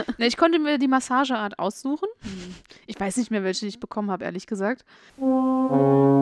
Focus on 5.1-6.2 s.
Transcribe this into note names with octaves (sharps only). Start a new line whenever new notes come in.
C4
C#3